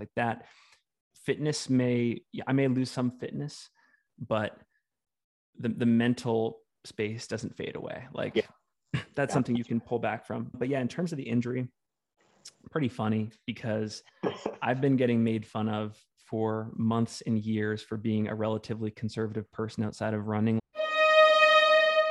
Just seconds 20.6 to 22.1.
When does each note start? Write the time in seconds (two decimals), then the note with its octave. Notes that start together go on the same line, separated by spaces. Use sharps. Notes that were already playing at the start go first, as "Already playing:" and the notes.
20.80 D#5